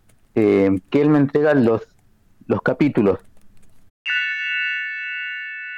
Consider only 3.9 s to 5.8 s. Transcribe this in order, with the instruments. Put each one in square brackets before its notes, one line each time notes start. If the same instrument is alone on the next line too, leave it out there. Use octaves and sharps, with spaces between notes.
[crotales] F#6 A6 B6 C#7 E7 F7